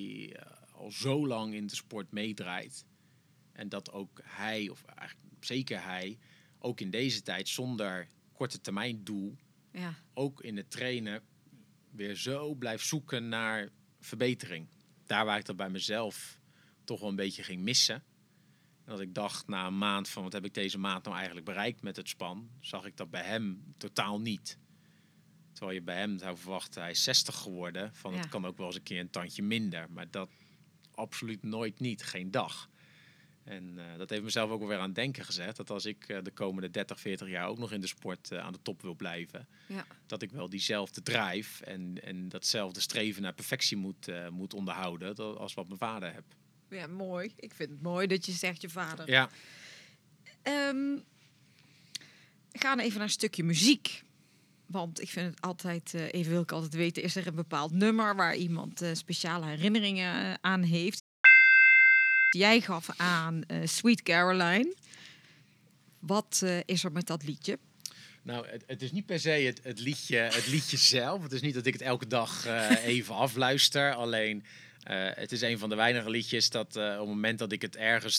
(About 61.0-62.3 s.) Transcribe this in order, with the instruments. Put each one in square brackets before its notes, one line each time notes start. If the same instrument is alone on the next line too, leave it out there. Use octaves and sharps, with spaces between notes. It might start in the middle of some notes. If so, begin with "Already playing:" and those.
[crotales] G6 C7 E7